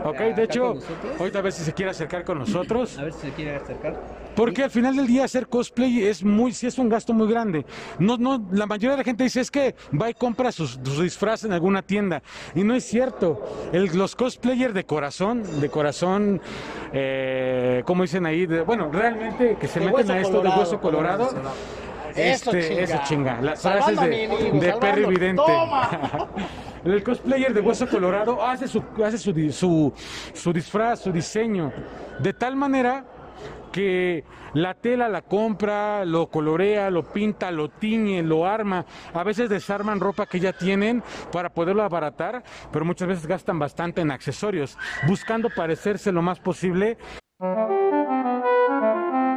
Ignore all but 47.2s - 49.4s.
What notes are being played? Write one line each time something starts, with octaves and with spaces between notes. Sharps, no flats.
F#3
A3
G4
D4
C4
B3
B4
C#4
A3
F4
C4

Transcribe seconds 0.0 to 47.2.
Ok, acá de hecho, ahorita a ver si se quiere acercar con nosotros. A ver si se quiere acercar. Porque al final del día hacer cosplay es muy, sí es un gasto muy grande. No, no, la mayoría de la gente dice es que va y compra sus, sus disfraces en alguna tienda. Y no es cierto. El- los cosplayers de corazón, de corazón, eh, como dicen ahí, de- bueno, realmente que se De meten a esto colorado, de hueso colorado. Eso este, chinga. eso chinga. Las frases de, enemigo, de. Perry Vidente. ¡Toma! El cosplayer de hueso colorado hace su, hace su, su, su disfraz, su diseño, de tal manera que la tela la compra, lo colorea, lo pinta, lo tiñe, lo arma. A veces desarman ropa que ya tienen para poderlo abaratar, pero muchas veces gastan bastante en accesorios, buscando parecerse lo más posible